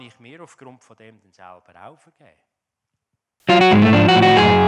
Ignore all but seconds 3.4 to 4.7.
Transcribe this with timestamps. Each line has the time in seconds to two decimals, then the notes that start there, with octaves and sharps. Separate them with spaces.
3.49 F#3 F4
3.61 F#4
3.71 G#2 G#3
3.82 A3
3.93 F3 D4
4.08 F#4
4.15 A2
4.22 F#4
4.37 F#2 G#4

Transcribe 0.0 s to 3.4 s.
ich mir aufgrund von dem dann selber auch vergeben?